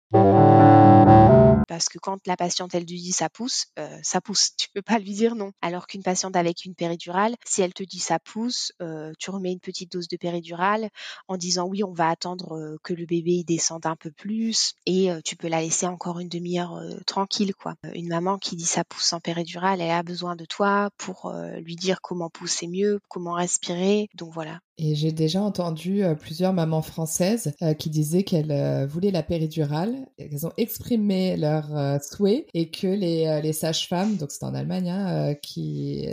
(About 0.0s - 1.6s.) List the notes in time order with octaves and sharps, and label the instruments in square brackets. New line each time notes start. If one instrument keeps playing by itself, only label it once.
[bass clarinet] A2 [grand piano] G3
[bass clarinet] G2
[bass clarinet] A2 [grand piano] D3
[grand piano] D3
G2
[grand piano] D2 [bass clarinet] A2
[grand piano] D2 [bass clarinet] C3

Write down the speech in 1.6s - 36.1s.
Parce que quand la patiente elle te dit ça pousse, euh, ça pousse, tu peux pas lui dire non. Alors qu'une patiente avec une péridurale, si elle te dit ça pousse, euh, tu remets une petite dose de péridurale en disant oui, on va attendre euh, que le bébé descende un peu plus et euh, tu peux la laisser encore une demi-heure tranquille quoi. Une maman qui dit ça pousse en péridurale, elle a besoin de toi pour lui dire comment pousser mieux, comment respirer. Donc voilà. Et j'ai déjà entendu plusieurs mamans françaises qui disaient qu'elles voulaient la péridurale, qu'elles ont exprimé leur souhait et que les, les sages-femmes, donc c'est en Allemagne, hein, euh, qui